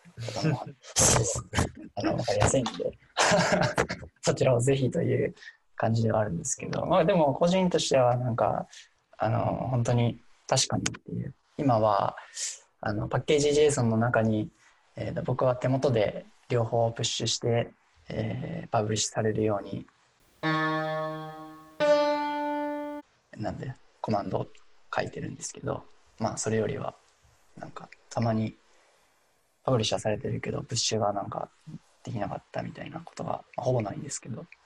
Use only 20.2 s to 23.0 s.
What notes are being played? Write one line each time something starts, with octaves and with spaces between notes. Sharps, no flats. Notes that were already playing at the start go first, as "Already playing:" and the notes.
D#3
D4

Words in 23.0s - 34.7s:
なんで、コマンドを書いてるんですけど、まあそれよりは、なんか、たまに、パブリッシュはされてるけど、プッシュがなんかできなかったみたいなことが、まあ、ほぼないんですけど、